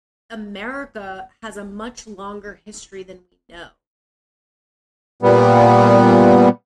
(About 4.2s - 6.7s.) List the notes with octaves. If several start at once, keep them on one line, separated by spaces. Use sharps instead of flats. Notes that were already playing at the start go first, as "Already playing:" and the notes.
A#2 G3 B3